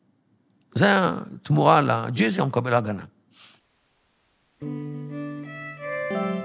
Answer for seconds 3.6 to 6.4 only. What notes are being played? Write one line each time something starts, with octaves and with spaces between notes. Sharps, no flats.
D3 B3
D4
E5
C5 D5
F#3 G#3 G4 E5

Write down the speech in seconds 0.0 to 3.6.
זה התמורה לג'יזיה, הוא מקבל הגנה.